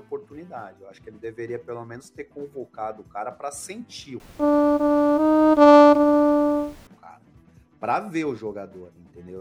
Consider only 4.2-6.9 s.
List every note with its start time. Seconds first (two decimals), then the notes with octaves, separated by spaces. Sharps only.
4.40 D4
4.80 D4
5.18 D#4
5.57 D4
5.95 D4